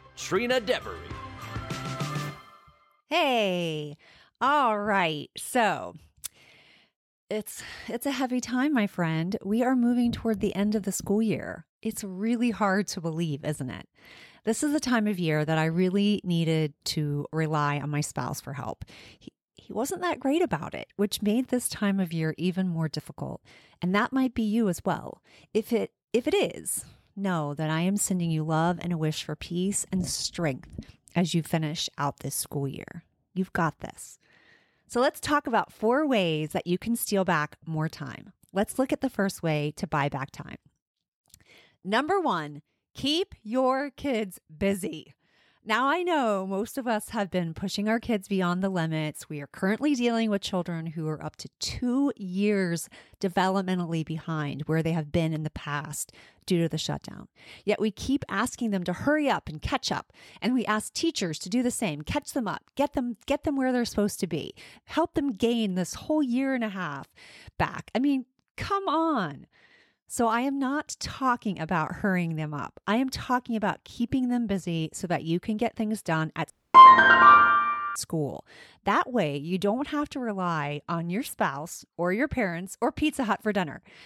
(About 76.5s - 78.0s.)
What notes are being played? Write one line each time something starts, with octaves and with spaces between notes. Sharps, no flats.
C6
A#6
G6
F6
D6